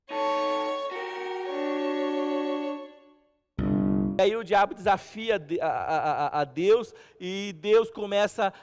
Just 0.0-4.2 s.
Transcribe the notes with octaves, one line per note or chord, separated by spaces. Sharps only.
D#4 A4 C#5
F#4 G4 A#4
D4 C#5
G1 C2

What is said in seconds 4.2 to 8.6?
aí o diabo desafia a, a, a Deus, e Deus começa